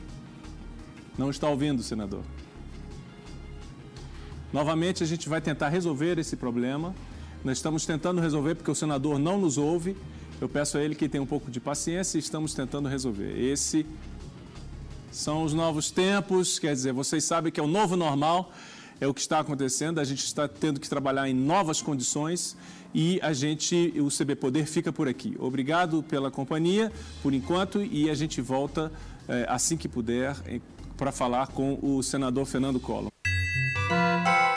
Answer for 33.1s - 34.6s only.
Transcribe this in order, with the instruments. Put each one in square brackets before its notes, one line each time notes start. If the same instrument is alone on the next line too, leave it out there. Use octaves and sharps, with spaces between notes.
[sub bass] F#2 [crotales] G#6 B6 E7
[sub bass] C3
[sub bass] G2 [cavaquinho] B4 [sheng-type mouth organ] D6
[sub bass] F3 [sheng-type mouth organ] F4 B4 [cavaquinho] B5
[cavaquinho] B4 C5 G5 [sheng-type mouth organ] F5 [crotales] E6 C#7